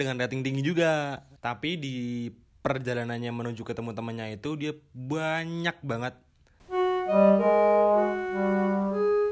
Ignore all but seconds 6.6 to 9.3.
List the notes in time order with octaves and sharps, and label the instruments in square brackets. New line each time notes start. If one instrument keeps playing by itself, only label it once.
[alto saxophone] F#4
[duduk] G3 [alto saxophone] D#5
[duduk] G#3 [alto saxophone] A#4
[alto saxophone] F#4
[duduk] G3
[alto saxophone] G#4